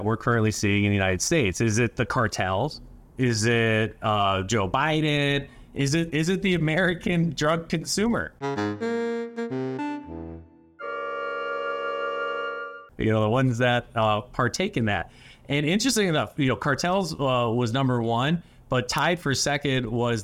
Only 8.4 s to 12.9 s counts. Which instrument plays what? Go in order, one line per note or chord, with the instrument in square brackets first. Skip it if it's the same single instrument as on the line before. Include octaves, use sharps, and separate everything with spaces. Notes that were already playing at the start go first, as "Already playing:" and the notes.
[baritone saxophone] C#3
G#2
A#3
A#3
C3
D4
E2
[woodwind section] C#2 A#4 C#5 D6 F6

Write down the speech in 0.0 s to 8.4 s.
we're currently seeing in the United States? Is it the cartels? Is it uh, Joe Biden? Is it is it the American drug consumer?